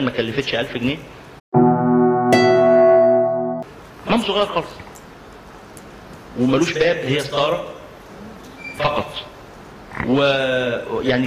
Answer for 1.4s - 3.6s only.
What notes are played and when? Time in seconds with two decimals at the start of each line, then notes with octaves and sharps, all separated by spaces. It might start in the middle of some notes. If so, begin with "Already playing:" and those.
1.54 B2 E3 F#4
2.33 E5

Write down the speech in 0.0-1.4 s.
ما كلفتش 1000 جنيه